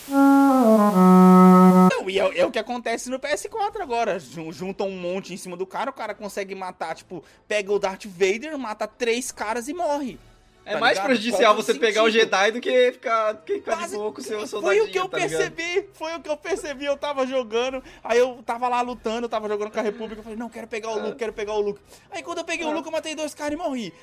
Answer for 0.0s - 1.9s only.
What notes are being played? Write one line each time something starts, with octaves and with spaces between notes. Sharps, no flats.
C#4
C4
A3
G#3
F#3
F#3